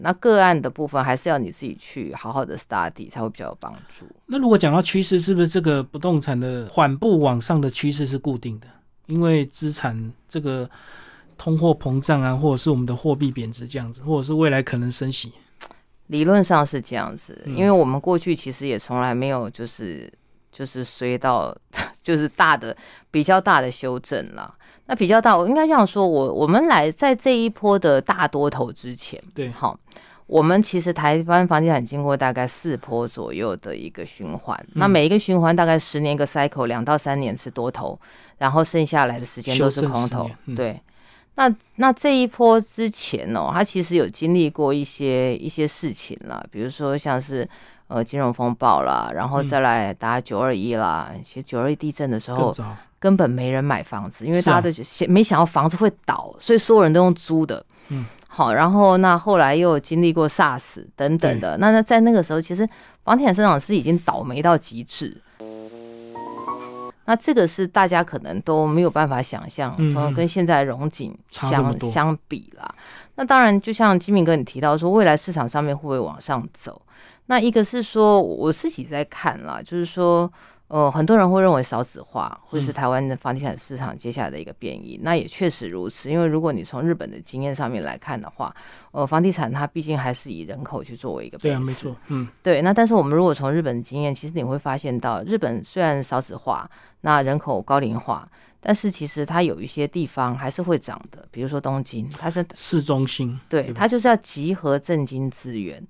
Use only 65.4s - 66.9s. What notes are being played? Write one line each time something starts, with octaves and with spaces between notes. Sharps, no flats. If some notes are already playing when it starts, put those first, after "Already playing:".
Already playing: A2
A#2
A#5
B5
C6
B2 B5 C#6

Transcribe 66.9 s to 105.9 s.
那这个是大家可能都没有办法想象，从跟现在的荣景相相比啦。那当然，就像金明哥你提到说，未来市场上面会不会往上走？那一个是说我自己在看啦，就是说，呃，很多人会认为少子化会是嗯台湾的房地产市场接下来的一个变异，那也确实如此。因为如果你从日本的经验上面来看的话，呃，房地产它毕竟还是以人口去作为一个对啊没错，嗯，对，那但是我们如果从日本的经验，其实你会发现到，日本虽然少子化，那人口高龄化，但是其实它有一些地方还是会涨的，比如说东京，它是市中心，对对它就是要集合政经资源。